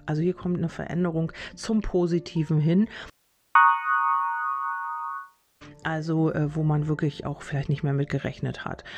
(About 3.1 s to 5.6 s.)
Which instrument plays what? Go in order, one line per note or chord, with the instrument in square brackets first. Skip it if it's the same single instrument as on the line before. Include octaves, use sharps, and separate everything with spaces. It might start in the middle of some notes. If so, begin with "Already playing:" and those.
[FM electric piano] A#5 C#6 D#6 F#6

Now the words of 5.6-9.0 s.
Also äh, wo man wirklich auch vielleicht nicht mehr mit gerechnet hat.